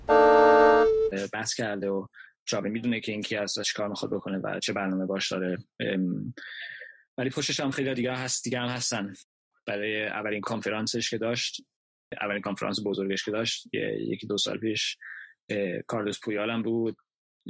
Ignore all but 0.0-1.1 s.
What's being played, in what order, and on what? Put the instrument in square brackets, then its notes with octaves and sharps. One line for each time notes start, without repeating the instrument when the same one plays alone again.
[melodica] A#3 D#4 [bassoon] D4 [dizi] A4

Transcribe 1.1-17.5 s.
بحث کرده و شاوی می‌دونه که این کی هست چه کار می‌خواد بکنه و چه برنامه باش داره. ولی پشتش هم خیلی دیگه هست دیگه هم هستن. برای اولین کنفرانسش که داشت اولین کنفرانس بزرگش که داشت یکی دو سال پیش کارلوس پویال هم بود.